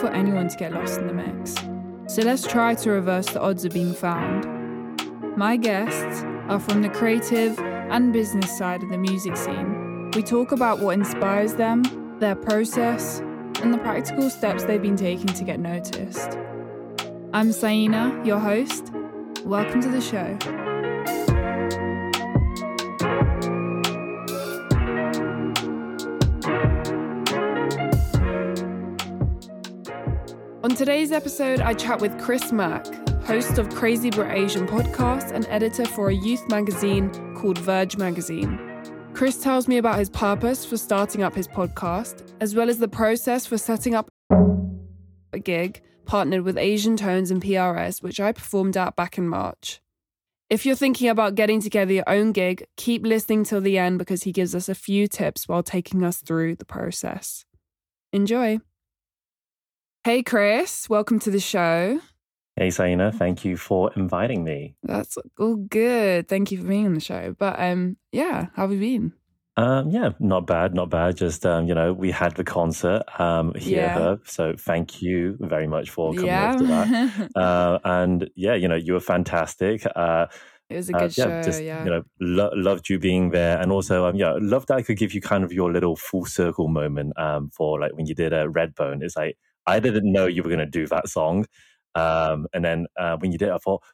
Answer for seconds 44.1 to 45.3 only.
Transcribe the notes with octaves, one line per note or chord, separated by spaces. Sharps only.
F2 F#3 G#3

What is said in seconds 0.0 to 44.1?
for anyone to get lost in the mix. So let's try to reverse the odds of being found. My guests are from the creative and business side of the music scene. We talk about what inspires them, their process, and the practical steps they've been taking to get noticed. I'm Saina, your host. Welcome to the show. Today's episode, I chat with Chris Mak, host of Crazy Brit Asian podcast and editor for a youth magazine called Verge Magazine. Chris tells me about his purpose for starting up his podcast, as well as the process for setting up